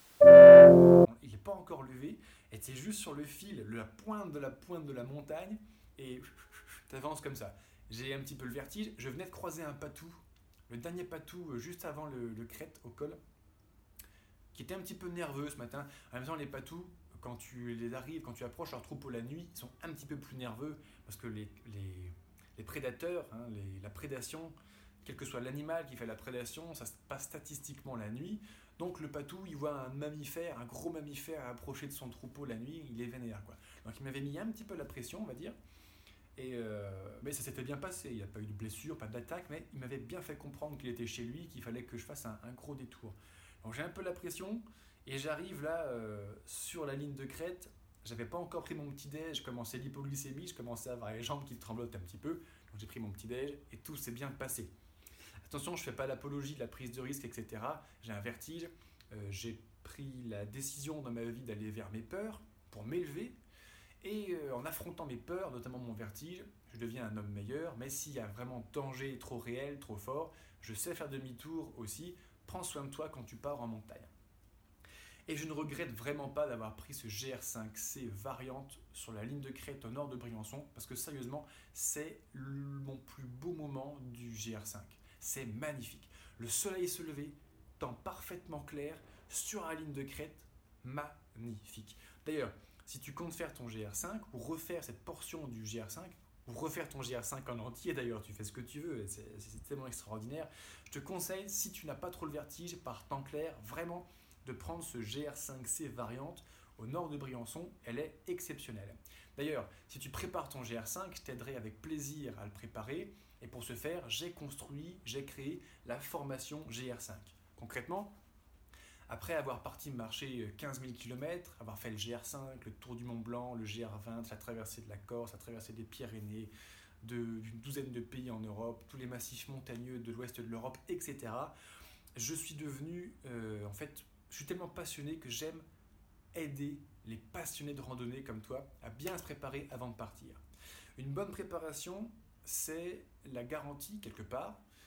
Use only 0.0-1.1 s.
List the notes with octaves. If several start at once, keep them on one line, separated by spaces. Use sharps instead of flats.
F2 C3 F3 D5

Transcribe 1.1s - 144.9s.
il n'est pas encore levé, était juste sur le fil, la pointe de la pointe de la montagne, et tu comme ça. J'ai un petit peu le vertige, je venais de croiser un patou, le dernier patou euh, juste avant le, crête au col, qui était un petit peu nerveux ce matin. En même temps, les patous, quand tu les arrives, quand tu approches leur troupeau la nuit, ils sont un petit peu plus nerveux parce que les, les, prédateurs, hein, la prédation, quel que soit l'animal qui fait la prédation, ça se passe statistiquement la nuit. Donc le patou, il voit un mammifère, un gros mammifère approcher de son troupeau la nuit, il est vénère. Quoi. Donc il m'avait mis un petit peu la pression, on va dire. Et euh, mais ça s'était bien passé, il n'y a pas eu de blessure, pas d'attaque, mais il m'avait bien fait comprendre qu'il était chez lui, qu'il fallait que je fasse un, gros détour. Donc j'ai un peu la pression, et j'arrive là euh, sur la ligne de crête. J'avais pas encore pris mon petit déj, je commençais l'hypoglycémie, je commençais à avoir les jambes qui tremblotent un petit peu. Donc j'ai pris mon petit déj et tout s'est bien passé. Attention, je fais pas l'apologie de la prise de risque, etc. J'ai un vertige. Euh, j'ai pris la décision dans ma vie d'aller vers mes peurs pour m'élever. Et euh, en affrontant mes peurs, notamment mon vertige, je deviens un homme meilleur. Mais s'il y a vraiment danger trop réel, trop fort, je sais faire demi-tour aussi. Prends soin de toi quand tu pars en montagne. Et je ne regrette vraiment pas d'avoir pris ce GR5C variante sur la ligne de crête au nord de Briançon, parce que sérieusement, c'est mon plus beau moment du GR5. C'est magnifique. Le soleil se lever, temps parfaitement clair, sur la ligne de crête, magnifique. D'ailleurs, si tu comptes faire ton GR5 ou refaire cette portion du GR5, ou refaire ton GR5 en entier d'ailleurs, tu fais ce que tu veux, c'est tellement extraordinaire. Je te conseille, si tu n'as pas trop le vertige, par temps clair, vraiment de prendre ce GR5C variante au nord de Briançon, elle est exceptionnelle. D'ailleurs, si tu prépares ton GR5, je t'aiderai avec plaisir à le préparer. Et pour ce faire, j'ai construit, j'ai créé la formation GR5. Concrètement, après avoir parti marcher 15 000 km, avoir fait le GR5, le tour du Mont Blanc, le GR20, la traversée de la Corse, la traversée des Pyrénées, d'une douzaine de pays en Europe, tous les massifs montagneux de l'ouest de l'Europe, etc., je suis devenu, euh, en fait, je suis tellement passionné que j'aime aider les passionnés de randonnée comme toi à bien se préparer avant de partir. Une bonne préparation, c'est la garantie, quelque part,